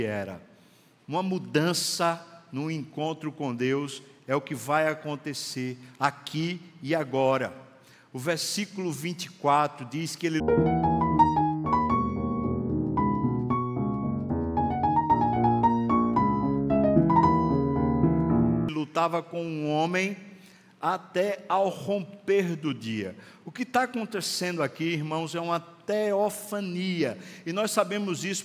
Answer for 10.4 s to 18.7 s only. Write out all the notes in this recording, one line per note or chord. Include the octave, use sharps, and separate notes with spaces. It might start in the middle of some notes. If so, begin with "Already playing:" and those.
Already playing: D#2
A#4
E3
F#5
D#2 G#5
B5
D#3
A#5
D#3 G#5
D#2 C#6
B5
E1 C#6
D#2
E1
D#3
C#2 B5
B2
B2 C#6
C#2
F#1
E2
F#1 G#5
F#5
D#3 G#5
A#5
A#1 A#5
G#5
A#2 F#5
G#5
A#2 A#5
A#1 C#6
C#2 B5
C#3
C#2 E5
D#5
E3
B5
A#5
D#2 B5
C#3
D#2
E3
A#1